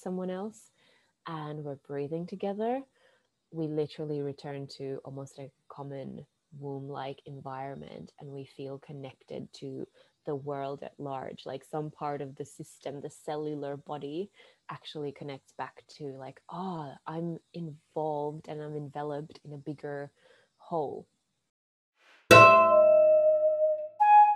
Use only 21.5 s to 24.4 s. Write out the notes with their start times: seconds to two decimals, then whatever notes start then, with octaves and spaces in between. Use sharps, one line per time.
22.31 E5 C6
22.70 D#5
24.00 G#5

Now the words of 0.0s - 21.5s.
someone else and we're breathing together, we literally return to almost a common womb like environment and we feel connected to the world at large. Like some part of the system, the cellular body actually connects back to, like, oh, I'm involved and I'm enveloped in a bigger whole.